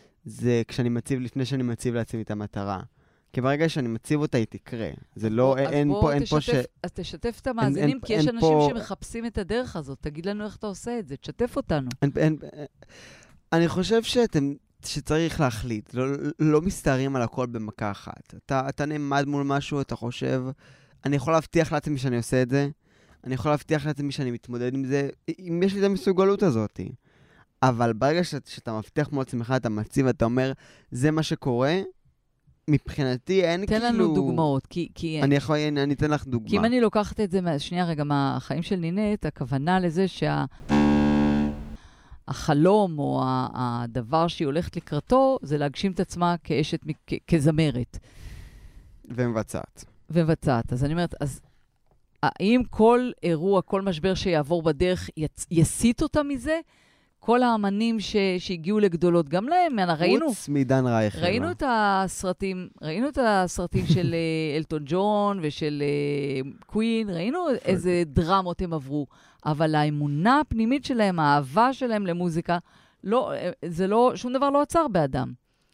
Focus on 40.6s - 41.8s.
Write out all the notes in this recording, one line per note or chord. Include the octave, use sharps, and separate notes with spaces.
D2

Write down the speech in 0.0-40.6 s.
זה כשאני מציב, לפני שאני מציב לעצמי את המטרה. כי ברגע שאני מציב אותה, היא תקרה. זה לא, אז אין בוא פה, אין פה ש... תשתף- אז תשתף את המאזינים, אין- כי יש אין אנשים פה- שמחפשים את הדרך הזאת. תגיד לנו איך אתה עושה את זה, תשתף אותנו. אין, אין, אני חושב שאתם, שצריך להחליט, לא, לא מסתערים על הכל במכה אחת. אתה, אתה נעמד מול משהו, אתה חושב, אני יכול להבטיח לעצמי שאני עושה את זה, אני יכול להבטיח לעצמי שאני מתמודד עם זה, אם יש לי את המסוגלות הזאת. אבל ברגע שאתה, שאתה מבטיח מול עצמך, אתה מציב, אתה אומר, זה מה שקורה, מבחינתי אין תן כאילו... לנו דוגמאות, כי... כי אני יכול, אני, אני אתן לך דוגמה. כי אם אני לוקחת את זה, שנייה רגע, מהחיים של נינט, הכוונה לזה